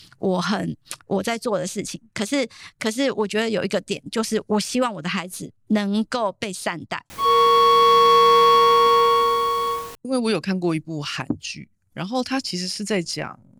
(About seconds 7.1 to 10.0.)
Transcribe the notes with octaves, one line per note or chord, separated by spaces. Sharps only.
A#4 C#6